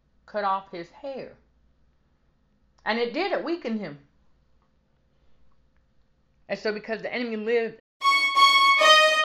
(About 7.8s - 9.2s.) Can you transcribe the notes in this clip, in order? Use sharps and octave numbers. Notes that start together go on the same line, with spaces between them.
C#6
C#6
D#5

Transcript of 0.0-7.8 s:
cut off his hair. And it did, it weakened him. And so, because the enemy lived